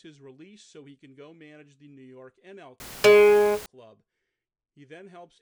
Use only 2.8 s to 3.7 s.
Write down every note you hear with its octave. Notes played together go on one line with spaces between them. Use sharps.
G#3